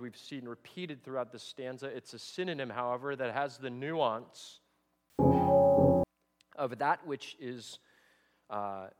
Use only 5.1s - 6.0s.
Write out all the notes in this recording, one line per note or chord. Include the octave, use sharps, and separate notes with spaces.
F2 C#3 G#3 G#5
G5
C#5
C#5
F2 C#3 G#3